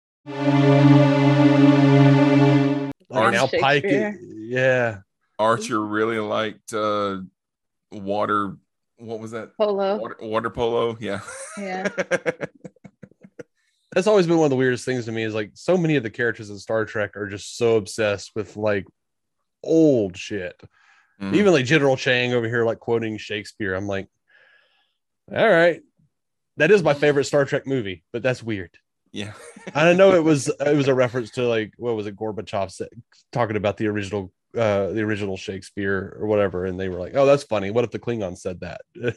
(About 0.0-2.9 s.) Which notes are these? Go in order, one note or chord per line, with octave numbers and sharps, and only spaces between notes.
C#3 D4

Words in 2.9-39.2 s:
Like now Pike, Shakespeare. yeah, Archer really liked uh water what was that? Polo. Water, water polo, yeah. Yeah. that's always been one of the weirdest things to me. Is like so many of the characters in Star Trek are just so obsessed with like old shit. Mhm. Even like General Chang over here, like quoting Shakespeare. I'm like, all right, that is my favorite Star Trek movie, but that's weird. yeah. I don't know it was it was a reference to like what was it Gorbachev said, talking about the original uh the original Shakespeare or whatever, and they were like, "Oh, that's funny. What if the Klingon said that?"